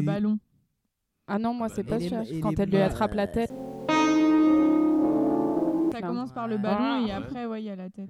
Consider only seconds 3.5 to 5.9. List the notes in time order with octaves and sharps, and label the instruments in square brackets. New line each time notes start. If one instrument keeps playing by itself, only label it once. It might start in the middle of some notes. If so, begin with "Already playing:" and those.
Already playing: [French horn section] C#3 F#3 A3 C4
[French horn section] F3 G#3 C4 E4 A4 [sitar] D#4
[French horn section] F3 G#3 C#4
C#3 E3 A3 D4 F4
F3 G#3 C4 E4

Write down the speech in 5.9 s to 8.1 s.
Ça là. commence par le ballon et Ouais. après, ouais, il y a la tête.